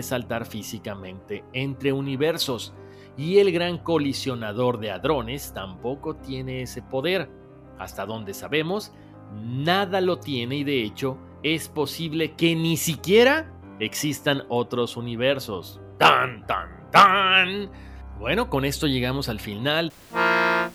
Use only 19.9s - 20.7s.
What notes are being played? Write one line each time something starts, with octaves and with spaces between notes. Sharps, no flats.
F3 A#3 E4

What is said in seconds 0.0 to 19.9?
saltar físicamente entre universos, y el gran colisionador de hadrones tampoco tiene ese poder. Hasta donde sabemos, nada lo tiene y de hecho es posible que ni siquiera existan otros universos. ¡Tan, tan, tan! Bueno, con esto llegamos al final